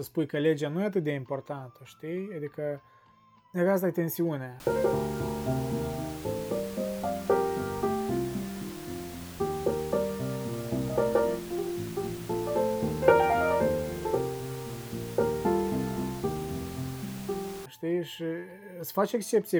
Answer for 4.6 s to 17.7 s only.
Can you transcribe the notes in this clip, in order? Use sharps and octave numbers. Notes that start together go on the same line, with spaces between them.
D2 A#4
C5
G4 A#4
D2
D2
C3
D#2
D#3
A1 A4 C5
G3 A#4 D5
G3 C5 D#5
F2 D5 F5
F2 G4 A#4
G1
A3 G4
C2 F4
G3
D#3
F2
F2
D#2 G4
D#2 G4 A#4
G3 A#4 D5
C3
A#2
C2
D#5
A3 A#4 D5
A#4 D5
F3
F3 F4
G4
F4
A1
G4
A#1 F4
A#1 F4 A4
D5
A3 A4 C5
D#2
C5
F2 A#4 D5
G5
F2 F5
D#5
D5
D#2 A4 C5
F3
A4
C3 G4 A#4
C3
A#2
A#1
D#2 G4 A#4
G3 F4 A4
C2
C2
D#2 G4
F1
C3
G3
F3 G4